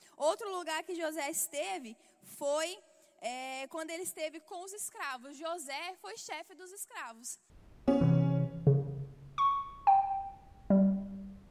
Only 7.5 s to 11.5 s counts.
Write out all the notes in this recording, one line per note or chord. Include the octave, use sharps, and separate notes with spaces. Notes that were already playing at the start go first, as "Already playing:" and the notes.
B3 C#4
C3 E3
C#3
C#6
G5
G3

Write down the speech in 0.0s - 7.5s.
Outro lugar que José esteve foi é, quando ele esteve com os escravos. José foi chefe dos escravos.